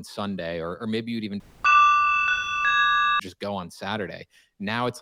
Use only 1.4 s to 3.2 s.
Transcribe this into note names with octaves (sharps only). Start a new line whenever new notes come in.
D6 F#6 E7
F#6
G#6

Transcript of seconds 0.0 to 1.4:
Sunday, or or maybe you'd even